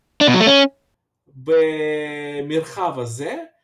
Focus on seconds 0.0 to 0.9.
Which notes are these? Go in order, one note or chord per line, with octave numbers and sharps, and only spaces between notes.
D4
B2
F#3
A3
C#4